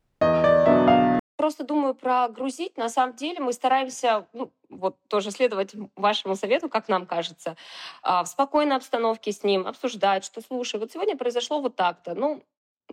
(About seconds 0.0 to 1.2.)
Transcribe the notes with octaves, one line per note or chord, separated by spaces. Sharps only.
E2 D#5
D5
B2 F#3 B3 D4 E5
F5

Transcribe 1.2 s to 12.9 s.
Просто думаю про грузить. На самом деле мы стараемся, ну, вот тоже следовать вашему совету, как нам кажется, а, в спокойной обстановке с ним обсуждать, что, слушай, вот сегодня произошло вот так-то. Ну,